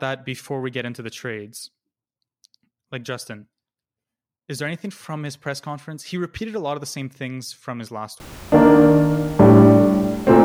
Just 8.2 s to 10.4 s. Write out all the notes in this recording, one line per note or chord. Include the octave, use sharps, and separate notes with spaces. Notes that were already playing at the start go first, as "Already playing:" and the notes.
D#3 A#3 D4
A2 G3 D4
A#2 A3 C4